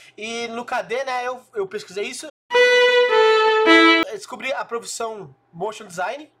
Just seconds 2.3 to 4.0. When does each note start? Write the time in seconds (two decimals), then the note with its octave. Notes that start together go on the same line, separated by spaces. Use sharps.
2.52 B4
3.10 A4
3.67 E4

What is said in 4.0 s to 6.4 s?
Descobri a profissão Motion Design.